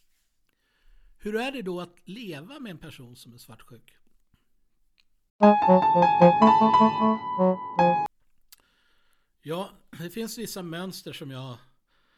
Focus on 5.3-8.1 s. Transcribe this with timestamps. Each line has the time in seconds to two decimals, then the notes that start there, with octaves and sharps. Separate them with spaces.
5.42 G#3 G#5
5.62 A5
5.68 F#3
5.82 A5
5.95 F3
6.02 G#5
6.21 F3 G#5
6.41 A3 B5
6.47 A5
6.61 A3
6.74 B5
6.80 A3
7.00 A3
7.39 F#3
7.78 F3 G#5